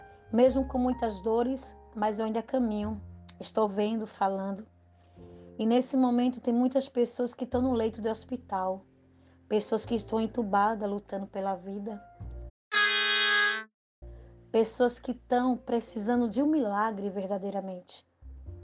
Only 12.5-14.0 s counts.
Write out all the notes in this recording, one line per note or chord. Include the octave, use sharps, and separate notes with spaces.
A3 G#4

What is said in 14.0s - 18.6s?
pessoas que estão precisando de um milagre verdadeiramente.